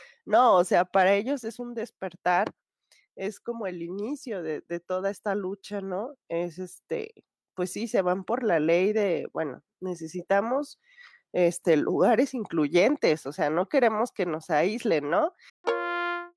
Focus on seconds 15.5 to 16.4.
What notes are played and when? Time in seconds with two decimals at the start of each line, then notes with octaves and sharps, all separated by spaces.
15.67 F4 A#4 C#5